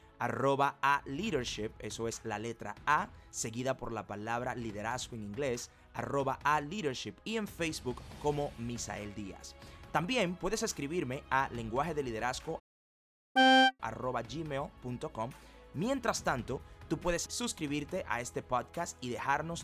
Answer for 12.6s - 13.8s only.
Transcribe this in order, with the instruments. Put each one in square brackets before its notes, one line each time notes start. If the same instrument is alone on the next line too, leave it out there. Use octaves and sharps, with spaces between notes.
[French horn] C4 [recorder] G5